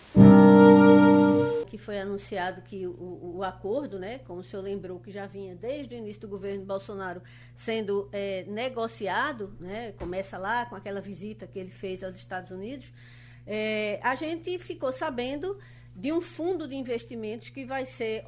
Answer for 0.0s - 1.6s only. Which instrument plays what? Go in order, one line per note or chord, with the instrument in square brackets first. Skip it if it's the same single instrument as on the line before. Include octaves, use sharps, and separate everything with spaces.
[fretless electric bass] G#2 C3 G3 [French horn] D4 [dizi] A#4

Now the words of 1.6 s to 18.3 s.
que foi anunciado que o, o, acordo, né, como o senhor lembrou, que já vinha desde o início do governo Bolsonaro sendo é, negociado, né, começa lá com aquela visita que ele fez aos Estados Unidos, é, a gente ficou sabendo de um fundo de investimentos que vai ser